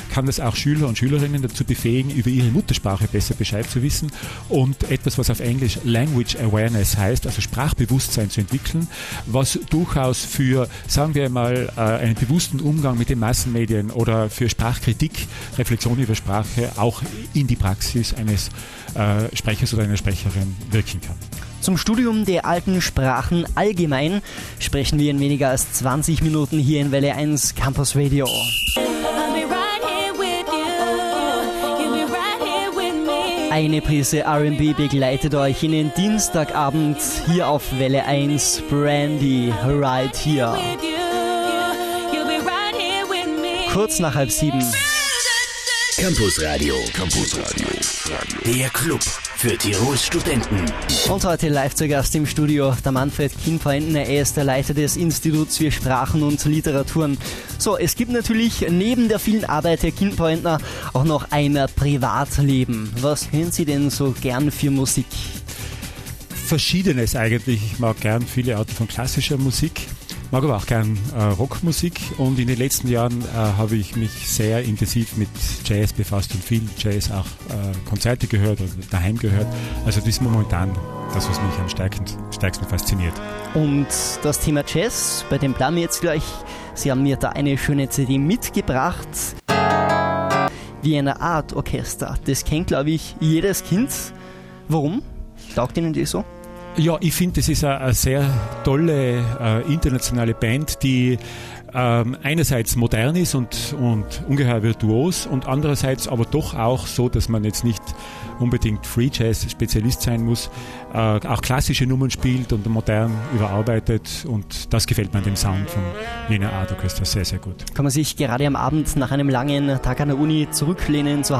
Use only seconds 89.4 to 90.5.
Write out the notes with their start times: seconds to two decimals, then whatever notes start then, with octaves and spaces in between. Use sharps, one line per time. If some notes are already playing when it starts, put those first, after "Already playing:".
89.49 F#2 C#3 F#3 A3 G#4
89.70 D#4
89.89 E4
90.30 C#3 F#3 G4